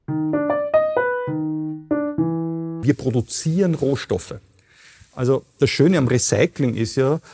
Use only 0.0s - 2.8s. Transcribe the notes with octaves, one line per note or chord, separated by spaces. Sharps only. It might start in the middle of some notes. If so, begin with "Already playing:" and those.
D#3
D4
D5
D#5
B4
D#3
D4
E3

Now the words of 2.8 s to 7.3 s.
Wir produzieren Rohstoffe. Also das Schöne am Recycling ist ja,